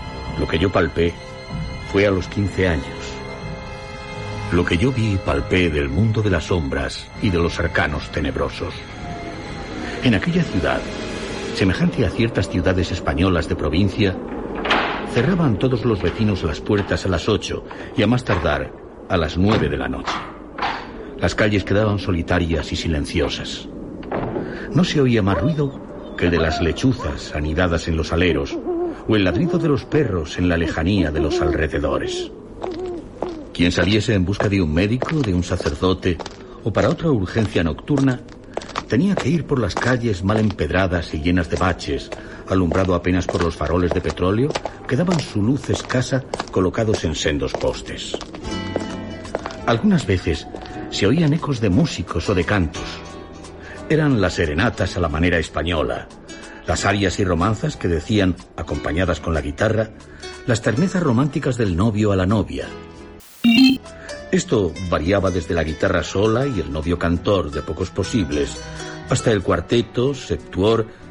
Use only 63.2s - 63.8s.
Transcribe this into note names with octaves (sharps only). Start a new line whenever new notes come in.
A#3
C4